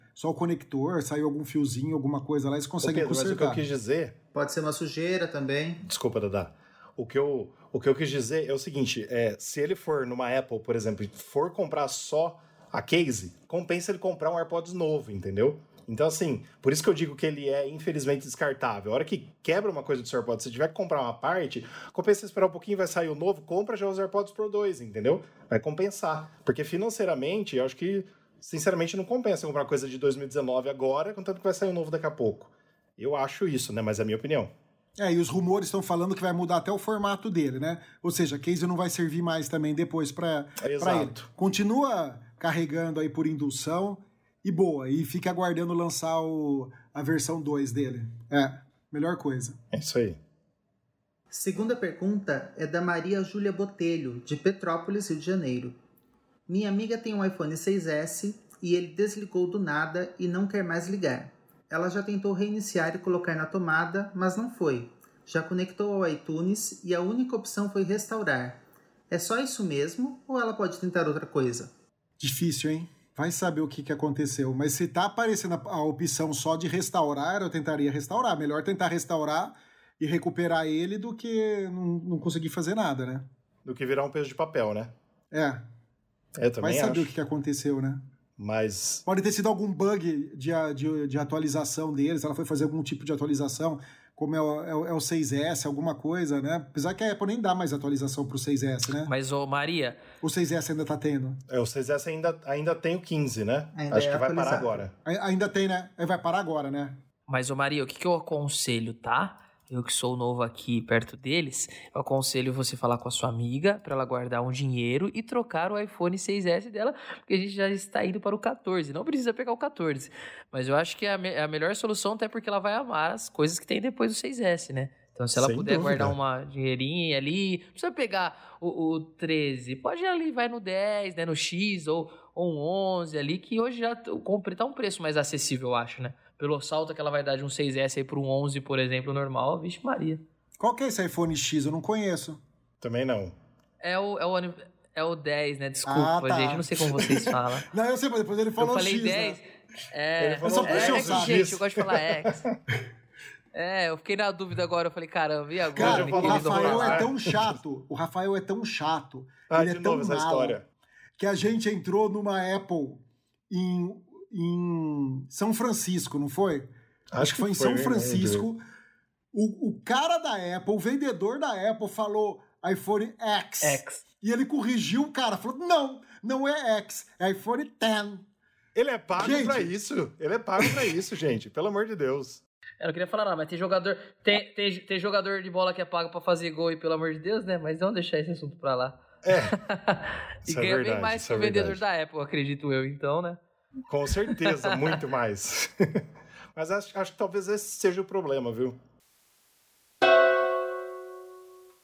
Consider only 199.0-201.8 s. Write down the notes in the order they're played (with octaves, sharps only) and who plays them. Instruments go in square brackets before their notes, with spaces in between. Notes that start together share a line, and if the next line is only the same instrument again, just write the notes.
[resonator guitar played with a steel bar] F#4 C5 C#5 E5 F#5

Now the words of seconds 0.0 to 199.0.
Só o conector, saiu algum fiozinho, alguma coisa lá, eles conseguem Pedro, mas o que eu consertar. quis dizer Pode ser uma sujeira também. Desculpa, Dada. O que, eu, o que eu quis dizer é o seguinte: é, se ele for numa Apple, por exemplo, e for comprar só a case, compensa ele comprar um AirPods novo, entendeu? Então, assim, por isso que eu digo que ele é infelizmente descartável. A hora que quebra uma coisa do seu AirPods, se tiver que comprar uma parte, compensa esperar um pouquinho, vai sair o novo, compra já os AirPods Pro 2, entendeu? Vai compensar. Porque financeiramente, eu acho que, sinceramente, não compensa comprar coisa de 2019 agora, contanto que vai sair o novo daqui a pouco. Eu acho isso, né? Mas é a minha opinião. É, e os rumores estão falando que vai mudar até o formato dele, né? Ou seja, a case não vai servir mais também depois para ele. Exato. Continua carregando aí por indução e boa, e fica aguardando lançar o, a versão 2 dele. É, melhor coisa. É isso aí. Segunda pergunta é da Maria Júlia Botelho, de Petrópolis, Rio de Janeiro. Minha amiga tem um iPhone 6S e ele desligou do nada e não quer mais ligar. Ela já tentou reiniciar e colocar na tomada, mas não foi. Já conectou ao iTunes e a única opção foi restaurar. É só isso mesmo ou ela pode tentar outra coisa? Difícil, hein? Vai saber o que, que aconteceu. Mas se tá aparecendo a, a opção só de restaurar, eu tentaria restaurar. Melhor tentar restaurar e recuperar ele do que não, não conseguir fazer nada, né? Do que virar um peso de papel, né? É, Eu também vai saber acho. o que, que aconteceu, né? Mas Pode ter sido algum bug de, de, de atualização deles, ela foi fazer algum tipo de atualização, como é o, é o- é o 6S, alguma coisa, né? Apesar que a Apple nem dá mais atualização pro 6S, né? Mas, ô, Maria, O 6S ainda tá tendo. é, o 6S ainda, ainda tem o 15, né? Ainda acho é que vai parar agora. Ainda tem, né? Aí vai parar agora, né? Mas, ô Maria, o que, que eu aconselho, tá? Eu que sou novo aqui perto deles, eu aconselho você falar com a sua amiga para ela guardar um dinheiro e trocar o iPhone 6S dela, porque a gente já está indo para o 14. Não precisa pegar o 14. Mas eu acho que é a, me- é a melhor solução, até porque ela vai amar as coisas que tem depois do 6S, né? Então, se ela Sem puder dúvida. guardar uma dinheirinha ali, não precisa pegar o, o 13, pode ir ali, vai no 10, né, no X ou, ou um 11 ali, que hoje já compre tá um preço mais acessível, eu acho, né? Pelo salto que ela vai dar de um 6S aí para um 11, por exemplo, normal, vixe Maria. Qual que é esse iPhone X? Eu não conheço. Também não. É o, é o, é o 10, né? Desculpa, Ah, tá. gente, eu não sei como vocês falam. Não, eu sei, mas depois ele falou eu falei X, 10. né? É, Ele falou é, X, é que, sabe? gente, eu gosto de falar X. É, eu fiquei na dúvida agora, eu falei, caramba, e agora? Cara, eu o Rafael é tão chato. O Rafael é tão chato. Ah, ele de é tão novo essa mala, história. que a gente entrou numa Apple em, em São Francisco, não foi? Acho que foi em São nem lembro. Francisco. O, o cara da Apple, o vendedor da Apple, falou iPhone X. X. E ele corrigiu o cara, falou: não, não é X, é iPhone X. Ele é pago Gente. pra isso. Ele é pago pra isso, gente. Pelo amor de Deus. Eu não queria falar nada, mas tem jogador. Tem, tem, tem jogador de bola que é pago pra fazer gol e pelo amor de Deus, né? Mas vamos deixar esse assunto pra lá. É, e Isso é ganha bem verdade, mais isso que é o vendedor da Apple, acredito eu, então, né? Com certeza, muito mais. Mas acho, acho que talvez esse seja o problema, viu?